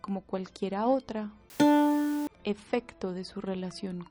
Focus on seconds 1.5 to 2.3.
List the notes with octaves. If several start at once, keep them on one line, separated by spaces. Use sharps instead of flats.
D4